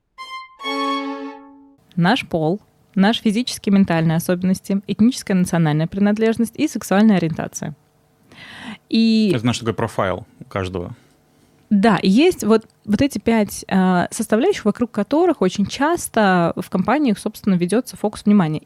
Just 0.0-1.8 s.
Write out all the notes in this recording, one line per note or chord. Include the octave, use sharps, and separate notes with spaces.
C6
C#4 A4 C#6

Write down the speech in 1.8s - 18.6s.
наш пол, наши физические и ментальные особенности, этническая национальная принадлежность и сексуальная ориентация. И... Это наш такой профайл у каждого. Да, есть вот, вот эти пять э, составляющих, вокруг которых очень часто в компаниях, собственно, ведется фокус внимания.